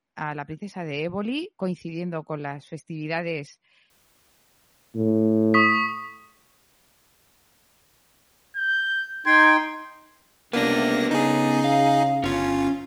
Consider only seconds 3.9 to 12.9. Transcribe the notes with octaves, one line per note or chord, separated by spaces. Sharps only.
A2
C#6 D#6 B6
G6
D#4 G5 C6 G#6
C#2 C3 A#3 B3 D4 A#6
C#3 D#4 G#4
F5
G1 C#4 F4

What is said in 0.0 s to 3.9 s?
a la princesa de Éboli, coincidiendo con las festividades